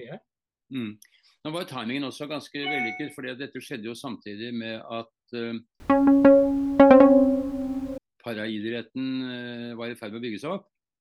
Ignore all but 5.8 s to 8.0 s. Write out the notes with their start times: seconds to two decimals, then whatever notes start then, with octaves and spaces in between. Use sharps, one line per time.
5.90 C#4
6.07 C#4
6.25 C#4
6.80 C#4
6.91 C4
7.00 C#4